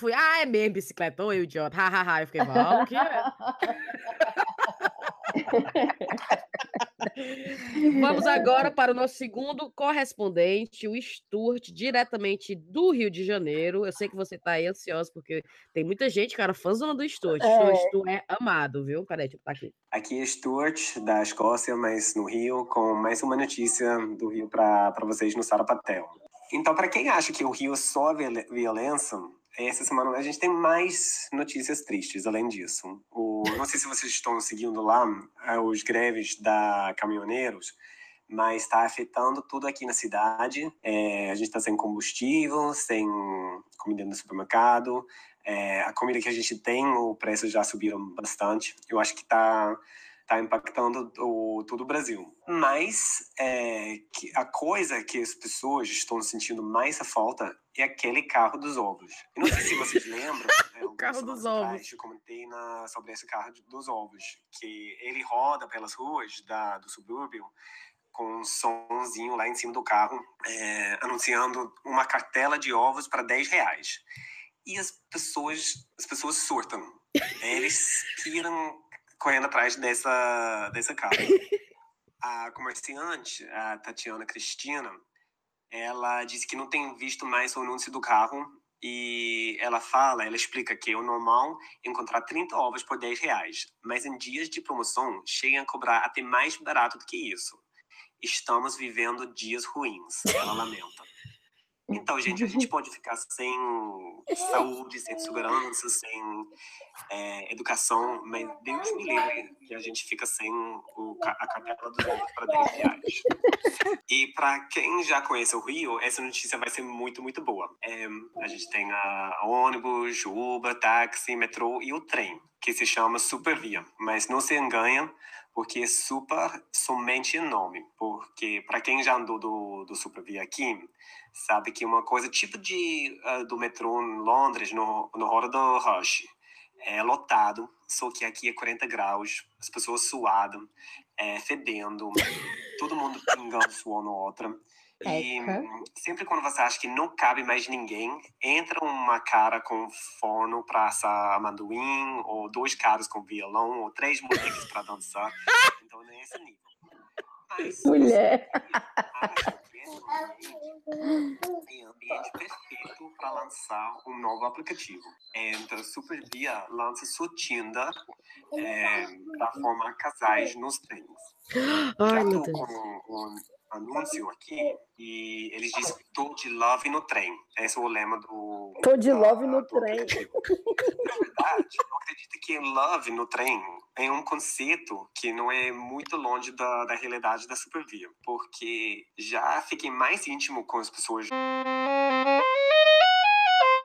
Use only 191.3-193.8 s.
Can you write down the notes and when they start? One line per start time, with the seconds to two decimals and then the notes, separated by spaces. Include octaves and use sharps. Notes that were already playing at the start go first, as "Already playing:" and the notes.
Already playing: C4
191.64 C4
191.87 C#4
192.10 C4
192.25 C#4
192.40 C5
192.55 C#5
192.71 D#5
192.85 D#5
193.01 F#5
193.24 G#5
193.46 F#5
193.62 C5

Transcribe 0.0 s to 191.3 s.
fui, ah, é mesmo bicicleta, ô, eu idiota, hahaha. Eu fiquei, vale, que é. Vamos agora para o nosso segundo correspondente, o Stuart, diretamente do Rio de Janeiro. Eu sei que você tá aí ansioso, porque tem muita gente, cara, fãzona do Stuart. É. O Stuart é amado, viu? Peraí, deixa eu botar aqui. Aqui é Stuart, da Escócia, mas no Rio, com mais uma notícia do Rio para vocês no Sarapatel. Então, para quem acha que o Rio só viol- violência, essa semana a gente tem mais notícias tristes além disso. O, não sei se vocês estão seguindo lá eh, os greves da caminhoneiros, mas está afetando tudo aqui na cidade. É, a gente está sem combustível, sem comida no supermercado. É, a comida que a gente tem, o preço já subiram bastante. Eu acho que está tá impactando o, todo o Brasil. Mas é, a coisa que as pessoas estão sentindo mais a falta é aquele carro dos ovos. Eu não sei se vocês lembram. é, algumas carro dos atrás, ovos. Eu comentei na, sobre esse carro dos ovos, que ele roda pelas ruas da, do subúrbio com um sonzinho lá em cima do carro, é, anunciando uma cartela de ovos para 10 reais. E as pessoas, as pessoas surtam. Eles tiram correndo atrás dessa, dessa carro. A comerciante, a Tatiana Cristina, ela disse que não tem visto mais o anúncio do carro e ela fala, ela explica que é o normal encontrar 30 ovos por 10 reais, mas em dias de promoção chegam a cobrar até mais barato do que isso. Estamos vivendo dias ruins, ela lamenta. Então, gente, a gente pode ficar sem saúde, sem segurança, sem é, educação, mas Deus me livre que a gente fica sem o, a capela dos ovos para 10 reais. E para quem já conhece o Rio, essa notícia vai ser muito, muito boa. É, a gente tem a ônibus, Uber, táxi, metrô e o trem, que se chama Supervia. Mas não se engana, porque é super somente nome. Porque para quem já andou do, do Supervia aqui, sabe que uma coisa tipo de ah, do metrô em Londres, no, no hora do rush. É lotado, só que aqui é 40 graus, as pessoas suadas, é, fedendo, todo mundo pingando suor no outro. E sempre quando você acha que não cabe mais ninguém, entra uma cara com forno para assar amendoim, ou dois caras com violão, ou três mulheres para dançar. Então, é esse nível. Mas, Mulher. esse ambiente é ambiente perfeito para lançar um novo aplicativo. Então, a Supervia lança sua Tinder para formar casais nos trens. Ai, meu tô Deus. com um anúncio aqui e eles dizem tô de love no trem. Esse é o lema do. Tô de da- love no trem. Na verdade, eu acredito que love no trem é um conceito que não é muito longe da, da realidade da Supervia, porque já fiquei mais íntimo com as pessoas,